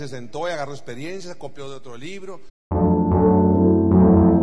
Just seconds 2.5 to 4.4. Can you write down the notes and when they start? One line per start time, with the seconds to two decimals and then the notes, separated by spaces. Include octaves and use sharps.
2.71 F2 F#3 A3 D4
3.11 F#2 F#3 A3 D4
3.51 F#3 A3 C4 E4
3.91 F#2 F#3 A3 C4 E4
4.00 F2
4.16 F2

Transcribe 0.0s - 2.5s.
se sentó y agarró experiencias, copió de otro libro.